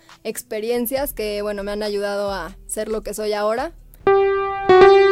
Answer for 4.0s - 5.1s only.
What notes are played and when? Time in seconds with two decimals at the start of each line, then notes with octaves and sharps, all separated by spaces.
4.07 G4
4.69 F#4
4.81 G4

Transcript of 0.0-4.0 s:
experiencias que bueno, me han ayudado a ser lo que soy ahora,